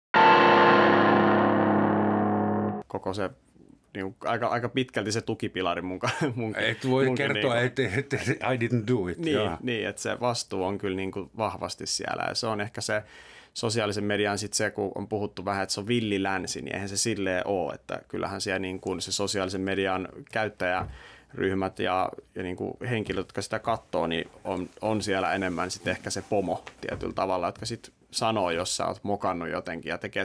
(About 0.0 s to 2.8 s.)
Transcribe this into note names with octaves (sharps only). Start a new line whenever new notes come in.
G#2 C#4 F4 A#4 B4 A5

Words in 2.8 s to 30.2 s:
koko se niin kuin, aika, aika pitkälti se tukipilari mun, mun Et voi munkin, kertoa, niin että et, et, I didn't do it. Niin, niin, että se vastuu on kyllä niin kuin vahvasti siellä ja se on ehkä se sosiaalisen median sitten se, kun on puhuttu vähän, että se on villi länsi, niin eihän se silleen ole, että kyllähän siellä niin kuin se sosiaalisen median käyttäjä ryhmät ja, ja niin kuin henkilöt, jotka sitä katsoo, niin on, on siellä enemmän sitten ehkä se pomo tietyllä tavalla, jotka sitten sanoo, jos sä oot mokannut jotenkin ja tekee